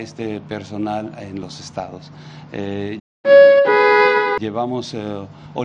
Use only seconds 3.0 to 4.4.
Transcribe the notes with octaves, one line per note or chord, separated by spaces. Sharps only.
C#5
G#4 B4